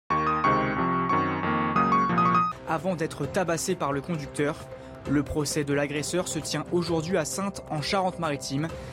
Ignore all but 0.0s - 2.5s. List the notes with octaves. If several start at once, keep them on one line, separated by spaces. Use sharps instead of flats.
D#2 D#3 A#3 C#6
D#6
C#2 C3 D#3 G#3 C4 C#6
C2 C3 F3
F#2 D#3 F#3 C4 C#6
F2 D#3 A#3
C#2 C#3 F#3 A#3 D#6
C#6
C2 A#2 F3
D#6
C#6
D#6